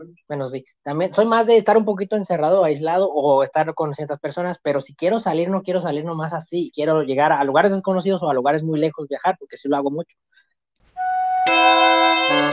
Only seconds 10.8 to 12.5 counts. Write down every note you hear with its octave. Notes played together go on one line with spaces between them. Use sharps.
F#5
E4 C5
D3 D4 C#5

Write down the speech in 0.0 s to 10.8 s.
bueno, sí, también soy más de estar un poquito encerrado, aislado o estar con ciertas personas, pero si quiero salir, no quiero salir nomás así, quiero llegar a lugares desconocidos o a lugares muy lejos, viajar, porque sí lo hago mucho.